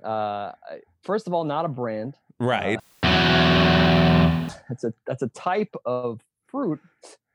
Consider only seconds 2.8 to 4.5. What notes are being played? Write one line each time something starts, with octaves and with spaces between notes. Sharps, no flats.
E2 F#3